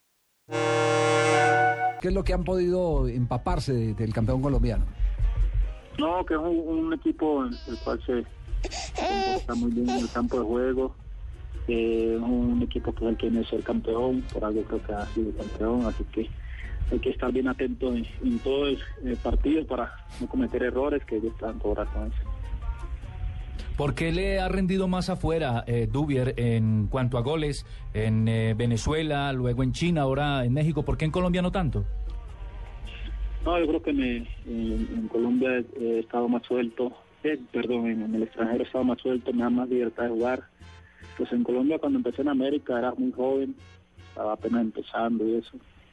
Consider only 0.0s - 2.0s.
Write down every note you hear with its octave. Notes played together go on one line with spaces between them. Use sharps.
A#2 D#3
F#5